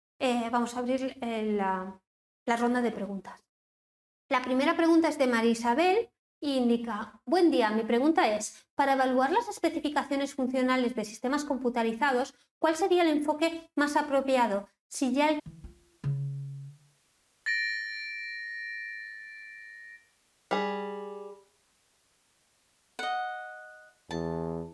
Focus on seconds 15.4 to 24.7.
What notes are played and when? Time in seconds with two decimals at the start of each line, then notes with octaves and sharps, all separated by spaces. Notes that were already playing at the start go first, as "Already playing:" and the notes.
15.46 E3
15.64 F4
16.04 C#3
17.46 A6 A#6 D7
20.51 G3 G#4
22.99 D#5 F#5
24.11 E2 A5